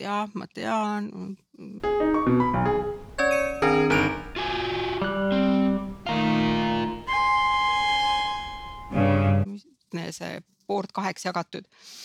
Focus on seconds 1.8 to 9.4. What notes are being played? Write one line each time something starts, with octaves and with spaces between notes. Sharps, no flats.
G#4
D#4
C#6
B2
B5
B1
G#4
C#4 C#5 D5 G#6
C#7 D#7
D#3 C4 D4 G#4 A#4
G1 D#4 A#4 D7 F7
F4 F#4 G#5
G3 F#6
C4
D#3 A3 D#4 F4 A#4
G#5 C6
G2 C#3